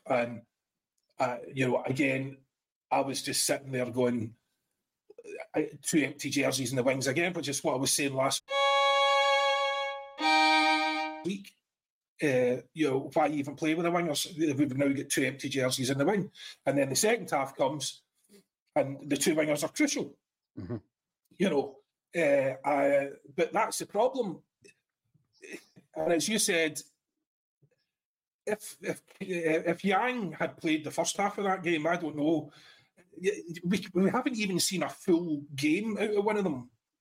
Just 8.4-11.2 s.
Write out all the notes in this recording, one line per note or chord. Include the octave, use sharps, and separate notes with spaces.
C#5 G#5
D#4 G5